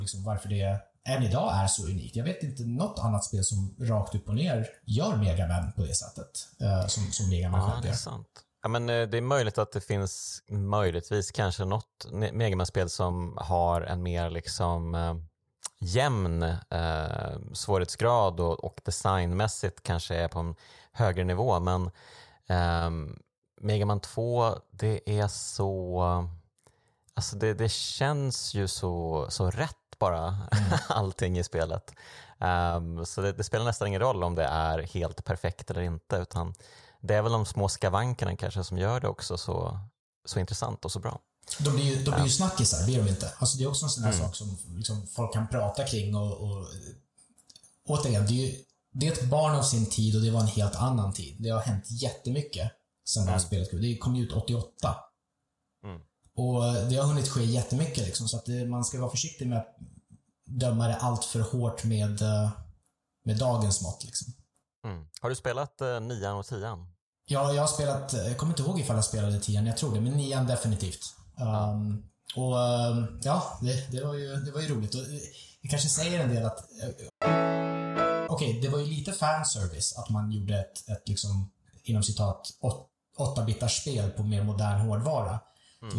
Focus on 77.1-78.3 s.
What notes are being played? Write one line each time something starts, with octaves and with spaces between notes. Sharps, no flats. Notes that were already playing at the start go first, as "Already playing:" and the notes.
E3 C#4 A4 E5
A3 E4 B4 E5